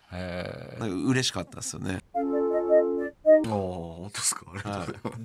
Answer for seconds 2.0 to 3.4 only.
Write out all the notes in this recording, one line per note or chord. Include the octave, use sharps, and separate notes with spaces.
C#4 F4 A4 F5
D5
D#5
D#5
D5
D#4 G4 D#5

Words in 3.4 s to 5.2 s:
お本当ですか？ありがとうございます。